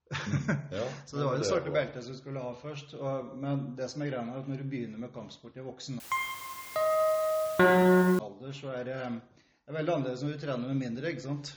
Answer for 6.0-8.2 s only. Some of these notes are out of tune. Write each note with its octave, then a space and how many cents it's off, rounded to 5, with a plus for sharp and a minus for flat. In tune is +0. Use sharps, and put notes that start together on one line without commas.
C6 +15
D#5 +15
F#3 -20